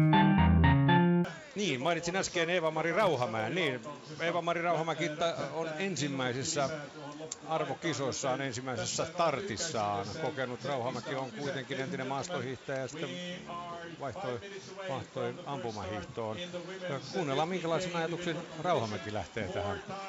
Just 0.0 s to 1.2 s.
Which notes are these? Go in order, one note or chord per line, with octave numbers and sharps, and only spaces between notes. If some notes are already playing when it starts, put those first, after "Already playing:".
Already playing: D#3
G3 A5
E2 A#5
C#3 A#5
F3 A5